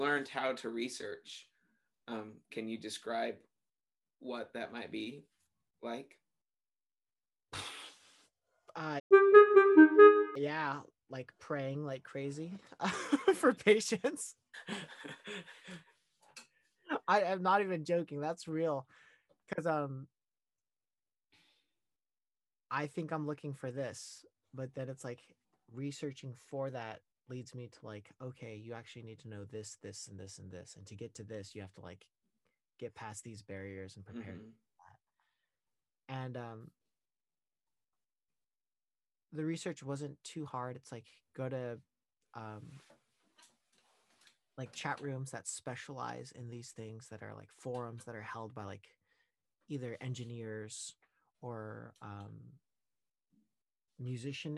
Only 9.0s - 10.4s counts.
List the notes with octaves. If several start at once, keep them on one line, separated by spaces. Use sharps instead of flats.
G4
G#4
G4
D#4
G#4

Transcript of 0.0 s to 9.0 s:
learned how to research. Um, can you describe what that might be like? Uh,